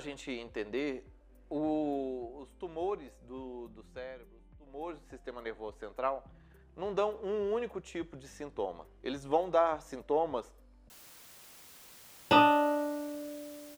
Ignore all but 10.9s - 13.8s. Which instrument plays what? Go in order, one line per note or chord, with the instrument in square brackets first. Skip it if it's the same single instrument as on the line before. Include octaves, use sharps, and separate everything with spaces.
[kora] D4 D#5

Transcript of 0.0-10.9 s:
gente entender, o, os tumores do, do cérebro tumores do sistema nervoso central não dão um único tipo de sintoma. Eles vão dar sintomas